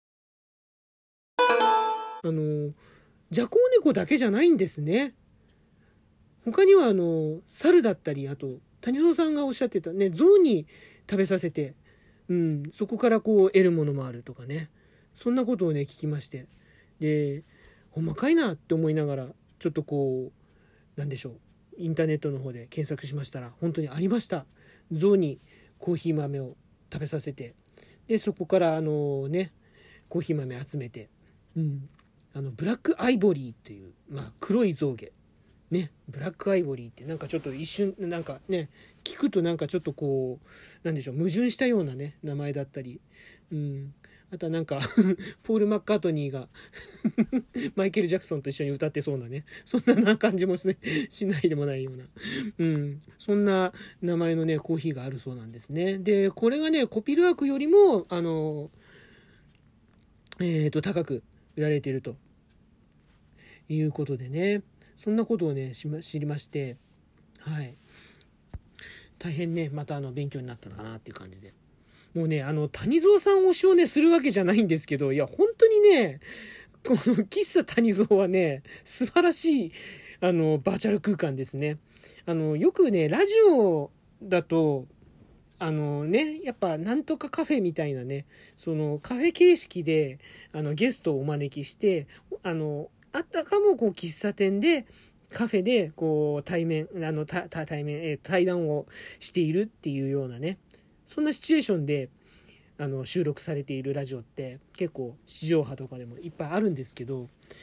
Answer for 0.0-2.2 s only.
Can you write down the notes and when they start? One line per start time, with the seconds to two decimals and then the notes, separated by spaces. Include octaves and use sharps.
1.39 B4
1.49 A#3
1.60 A4